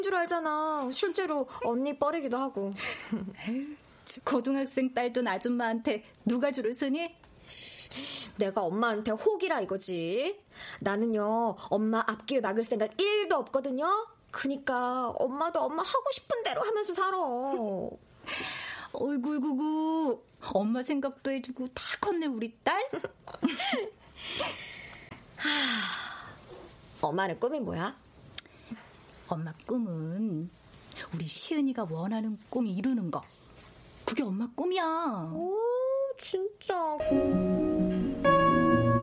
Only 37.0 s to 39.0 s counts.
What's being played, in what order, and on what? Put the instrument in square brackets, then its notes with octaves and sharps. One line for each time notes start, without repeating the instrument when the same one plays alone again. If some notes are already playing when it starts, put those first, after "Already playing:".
Already playing: [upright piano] D#5
[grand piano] C#4 F#4
F#3
A#3 D#4 F#4
F#3
A#3 C#4
[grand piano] E3 [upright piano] C#5
[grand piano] B3 E4
A#2